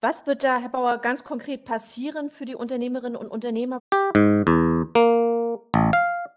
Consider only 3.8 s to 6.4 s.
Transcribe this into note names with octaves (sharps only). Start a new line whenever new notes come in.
G4
G#2
E2
A#3
A1
F5